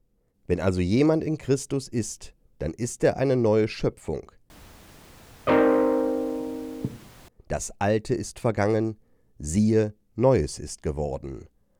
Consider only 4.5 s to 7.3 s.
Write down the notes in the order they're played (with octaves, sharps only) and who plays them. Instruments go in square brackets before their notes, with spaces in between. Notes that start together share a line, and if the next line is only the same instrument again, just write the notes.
[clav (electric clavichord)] C4 D#4 A#4 C5 D5 D#5